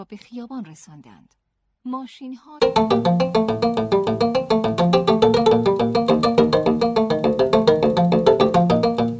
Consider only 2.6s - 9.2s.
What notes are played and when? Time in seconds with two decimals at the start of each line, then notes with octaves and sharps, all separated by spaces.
2.62 C4 A#4
2.76 A3 A4
2.91 A#2 G4
3.05 F3
3.20 C4
3.35 A3
3.49 A2
3.63 A#3
3.77 A2
3.92 G3
4.07 A2
4.21 A#3
4.35 C4
4.51 A3
4.64 A2
4.78 F3 F4
4.93 C4 G4
5.08 A3 G4
5.22 A#2 A4
5.34 A#3 A#4
5.46 A4
5.52 A#2
5.66 G3
5.80 A#2
5.95 A#3
6.09 D#2 C5
6.23 A#3 D5
6.38 D#2 A#4
6.53 D#3 C5
6.66 D#2
6.82 A#3
6.96 A3
7.10 D#3
7.24 D2
7.39 C3
7.53 A3 C5
7.68 D#3 A#4
7.83 D2
7.97 F3
8.12 D2
8.27 C3 A4
8.40 D2 G4
8.54 F3 F4
8.70 A#2 D#4
8.83 A#3
8.99 A#2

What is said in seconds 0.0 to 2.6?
به خیابان رساندند. ماشین ها